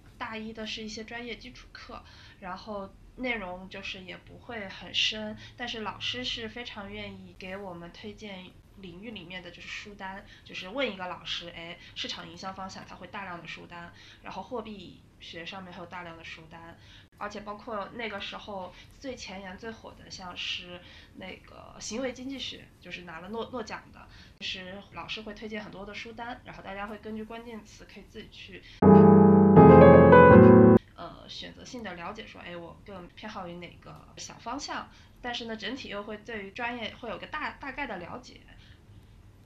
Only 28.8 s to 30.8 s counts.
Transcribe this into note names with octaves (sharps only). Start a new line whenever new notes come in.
G2 E3 A3 G#4
F2 C3 E3 A3 G#4
C5
C#5
C#5
B4
A2 F#3 B3 C5